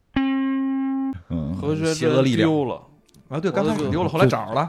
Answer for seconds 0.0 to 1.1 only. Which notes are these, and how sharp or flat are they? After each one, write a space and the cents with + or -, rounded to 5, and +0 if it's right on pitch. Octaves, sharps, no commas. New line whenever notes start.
C4 +45